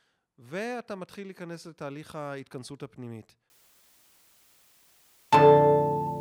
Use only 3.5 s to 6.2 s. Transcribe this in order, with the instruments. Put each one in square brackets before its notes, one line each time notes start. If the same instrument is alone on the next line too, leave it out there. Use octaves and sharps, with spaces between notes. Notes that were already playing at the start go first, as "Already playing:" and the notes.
[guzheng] F2 A2 D3 [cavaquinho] A5 C6